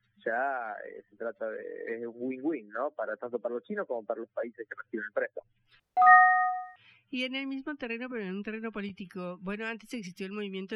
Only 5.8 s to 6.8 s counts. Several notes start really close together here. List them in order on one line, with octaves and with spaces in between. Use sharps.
F#5 D#6 A#6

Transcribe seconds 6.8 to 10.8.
Y en el mismo terreno, pero en un terreno político, bueno, antes existió el movimiento